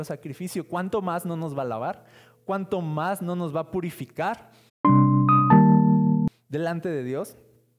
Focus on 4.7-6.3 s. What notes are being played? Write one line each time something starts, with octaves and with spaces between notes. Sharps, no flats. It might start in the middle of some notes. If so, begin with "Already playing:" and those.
C3 G3 D4 C6
D#6
D#3 G3 A#3 A5